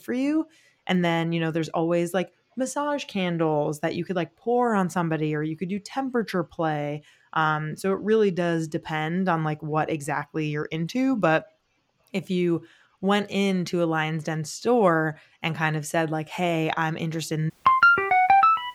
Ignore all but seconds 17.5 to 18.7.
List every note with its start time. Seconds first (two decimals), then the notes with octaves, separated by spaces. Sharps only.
17.66 C6
17.83 F6
17.98 G4
18.11 F#5
18.30 G5
18.43 E6
18.57 B5